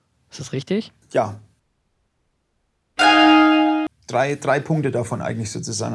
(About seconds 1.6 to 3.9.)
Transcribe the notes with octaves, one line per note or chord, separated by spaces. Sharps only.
D#4 F5 F#5 G#5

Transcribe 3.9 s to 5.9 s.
drei, drei Punkte davon eigentlich sozusagen.